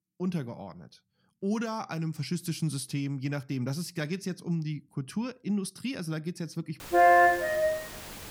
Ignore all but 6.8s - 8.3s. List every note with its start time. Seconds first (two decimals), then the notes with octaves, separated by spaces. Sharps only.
6.92 F4 C5
7.40 D#5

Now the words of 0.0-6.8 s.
untergeordnet. Oder einem faschistischen System, je nachdem. Das ist, da geht es jetzt um die Kulturindustrie, also da geht es jetzt wirklich